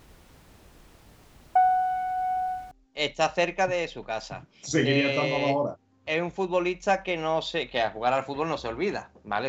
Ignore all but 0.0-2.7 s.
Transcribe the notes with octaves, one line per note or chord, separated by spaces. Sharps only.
F#5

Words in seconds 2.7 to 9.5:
está cerca de su casa. Seguiría Eh, estando dos horas. Es un futbolista que no se, que a jugar al fútbol no se olvida, ¿vale?